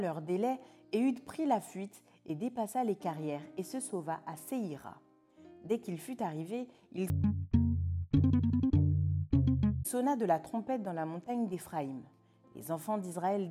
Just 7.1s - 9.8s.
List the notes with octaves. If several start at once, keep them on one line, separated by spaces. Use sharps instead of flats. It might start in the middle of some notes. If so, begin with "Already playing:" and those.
Already playing: F#2 D3
G#3
F2 C#3 A#3
F#2 D3 C#4
C4
B3
A#3
B3
C4
F#2 D3 D4
E2 C3 C#4
C4
G#3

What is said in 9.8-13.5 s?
sonna de la trompette dans la montagne d'Éphraïm. Les enfants d'Israël